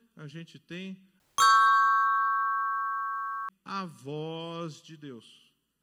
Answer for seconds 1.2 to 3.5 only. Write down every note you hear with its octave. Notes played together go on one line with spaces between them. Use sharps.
C#6 E6 G6